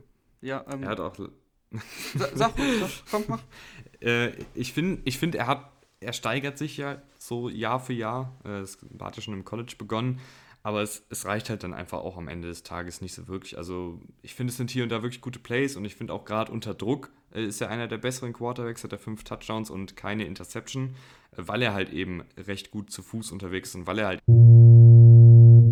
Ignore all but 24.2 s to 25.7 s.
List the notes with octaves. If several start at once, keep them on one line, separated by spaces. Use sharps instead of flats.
A#2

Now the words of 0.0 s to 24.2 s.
Mhm. Ja, ähm, er hat auch. sag, sag, komm, mach. Äh, ich finde, ich find, er hat, er steigert sich ja so Jahr für Jahr. Es äh, hatte schon im College begonnen. Aber es, es reicht halt dann einfach auch am Ende des Tages nicht so wirklich. Also ich finde, es sind hier und da wirklich gute Plays und ich finde auch gerade unter Druck äh, ist er einer der besseren Quarterbacks, hat er fünf Touchdowns und keine Interception, äh, weil er halt eben recht gut zu Fuß unterwegs ist und weil er halt